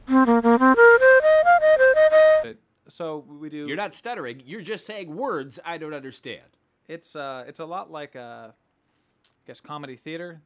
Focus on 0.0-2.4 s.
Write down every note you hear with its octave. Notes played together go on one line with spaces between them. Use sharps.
C4
A#3
A#3
C4
A#4
C5
D#5
F5
D#5
C5
D#5
D#5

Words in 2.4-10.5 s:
it, so we do. You're not stuttering. You're just saying words I don't understand. It's uh, it's a lot like uh, I guess comedy theater.